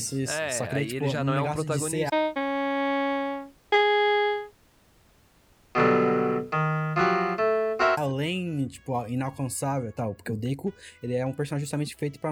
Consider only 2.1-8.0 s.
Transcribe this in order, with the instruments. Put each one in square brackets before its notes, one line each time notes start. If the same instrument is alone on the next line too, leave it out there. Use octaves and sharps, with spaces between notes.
[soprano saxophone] D#4
C#4
G#4
[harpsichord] B2 D3 F#3 G3
D#3
F3 F#3 F#4 G4
A3
C4 F#4 A#4 C5 C#5 E5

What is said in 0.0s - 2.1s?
Isso, É, só que daí, tipo, ele já não é um de ser protagonista.